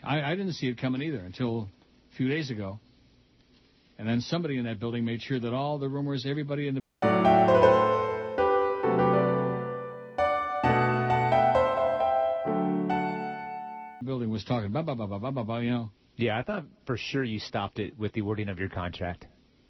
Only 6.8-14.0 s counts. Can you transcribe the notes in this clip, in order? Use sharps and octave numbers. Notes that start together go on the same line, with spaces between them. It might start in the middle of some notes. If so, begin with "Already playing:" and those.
A2 F#3 A3 D5 F#5
E5 G5
C5
B4
A4 C5
G4 B4
C3 F#3 A3 F#4 A4
G4 B4
B4 D5
D5 F#5
B2 A3 F#5 A5
F#5 A5
E5 G5
C5 E5
C5 E5
E5 G5
D3 F#3 A3
F#5 A5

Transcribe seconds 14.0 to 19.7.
building was talking, ba ba ba ba ba ba ba, you know. Yeah, I thought for sure you stopped it with the wording of your contract.